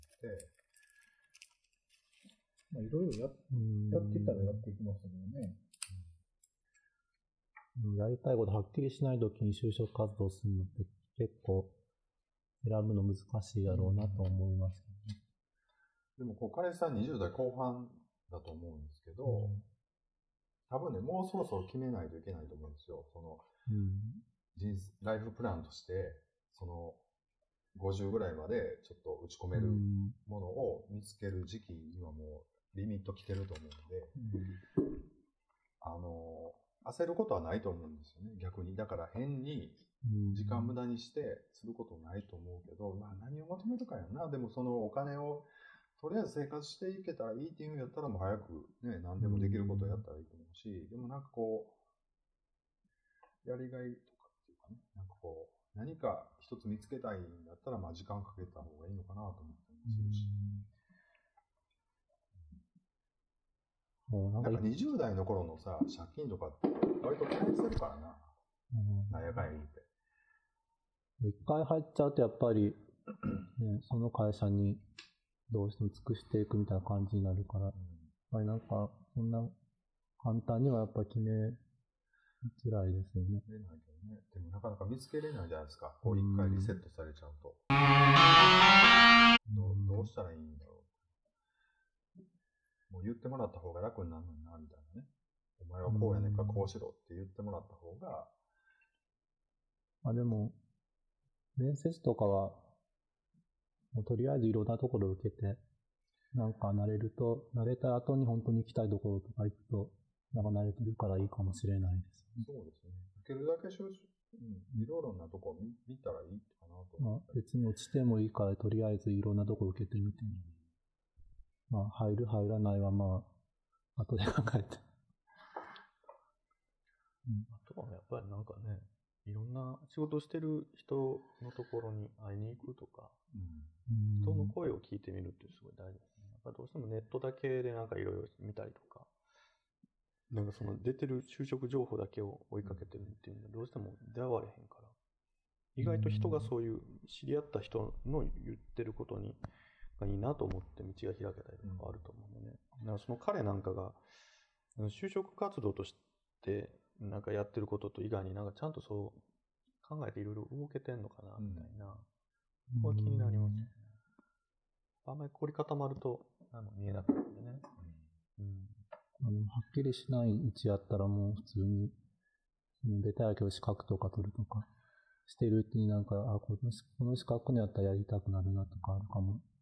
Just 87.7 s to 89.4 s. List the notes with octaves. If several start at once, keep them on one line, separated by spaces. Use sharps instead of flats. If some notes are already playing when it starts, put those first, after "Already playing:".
Already playing: C#3
E3
F#3
G3
A#3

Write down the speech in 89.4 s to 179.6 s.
どううんどうしたらいいんだろう。もう言ってもらった方が楽になるのにな、みたいなね。お前はこうやねんか、うんこうしろって言ってもらった方が、まあでも、面接とかは、もうとりあえずいろんなところ受けて、なんか慣れると、慣れた後に本当に行きたいところとか行くと、なんか慣れてるからいいかもしれないです。そうですね。受けるだけ就職、うん、いろいろなとこ見見たらいいかなとまあ。別に落ちてもいいから、とりあえずいろんなとこ受けてみて。まあ入る入らないはまあ、後で考えて。あとはやっぱりなんかね、いろんな仕事してる人のところに会いに行くとか、うん人の声を聞いてみるってすごい大事ですぱどうしてもネットだけでなんかいろいろ見たりとか、なんかその出てる就職情報だけを追いかけてるっていうのはどうしても出会われへんから、意外と人がそういう知り合った人の言ってることに、がいいなと思って道が開けたりとかあると思うんでね。だからその彼なんかが、うん就職活動としてなんかやってることと以外になんかちゃんとそう考えていろいろ動けてんのかなみたいな、ここは気になりますよね。あんまり凝り固まるとあの見えなくなるんでね。うんあのはっきりしないうちやったらもう普通に、うんベタやけど資格とか取るとかしてるうちになんか、あ、このしこの資格のやったらやりたくなるなとかあるかも